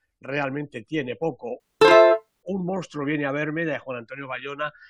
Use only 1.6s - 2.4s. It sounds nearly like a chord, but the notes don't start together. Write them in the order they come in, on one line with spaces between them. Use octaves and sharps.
A4 C5 F4 E5